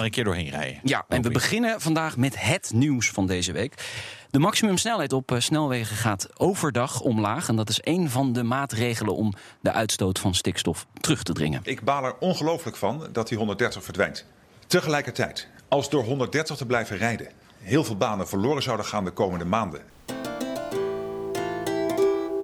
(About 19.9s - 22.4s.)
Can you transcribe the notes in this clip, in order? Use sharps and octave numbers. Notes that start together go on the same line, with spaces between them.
A2 E3 A3 C4
A#3 D4
C4 E4
D4 F4
A2 E3 E4 G4
A2 E3 F4 A4
E4 G4
F4
A2 E3 E4 G4